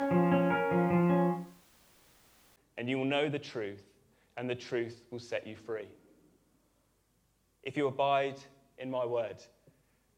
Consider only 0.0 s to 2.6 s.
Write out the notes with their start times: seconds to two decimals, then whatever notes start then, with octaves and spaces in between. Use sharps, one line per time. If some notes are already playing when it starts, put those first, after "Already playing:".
Already playing: C#4
0.11 F3
0.32 C#4
0.50 C#4 A#4
0.71 F3
0.90 F3
1.09 C#4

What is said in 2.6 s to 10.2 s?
and you will know the truth, and the truth will set you free. If you abide in my word,